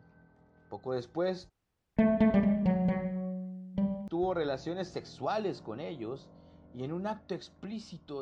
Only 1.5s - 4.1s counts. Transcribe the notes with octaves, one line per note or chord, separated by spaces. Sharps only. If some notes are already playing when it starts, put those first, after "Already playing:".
A3
A3
G3
G#3
F#3
F#3
G3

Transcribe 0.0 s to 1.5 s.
Poco después